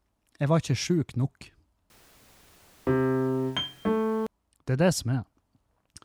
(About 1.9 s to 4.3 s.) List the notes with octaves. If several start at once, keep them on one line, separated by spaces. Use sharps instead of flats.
C3
G7
A3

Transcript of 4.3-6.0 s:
Det er det som er.